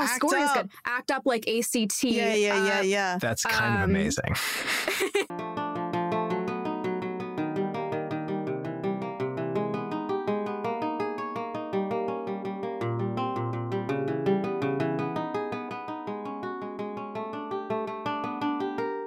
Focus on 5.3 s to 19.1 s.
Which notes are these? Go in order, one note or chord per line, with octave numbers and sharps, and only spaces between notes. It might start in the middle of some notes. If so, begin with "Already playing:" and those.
Already playing: F3 D4
A3
D4
F3
F3
A3
F#3
B3
D#4
F#3
F#3
B3
D#3
G3
A#3
D#3
D#3
G3
C3
E3
G3
A#3
C3
E3
G#3
B3
D#4
G4
G#3
B3
A#3
D#4
G#4
C#5
A#3
D#4
G3
A#3
C#4
G3
G3
A#3
A#2
G3
C4
A#2
A#2
G3
C#3
E3
G3
B3
C#3
E3
B3
D#4
G#4
B3
B3
D#4
G#3
C#4
F#4
G#3
G#3
C#4
A3
D4
G4
A3
A3
D4
B3
D4
G4
A#4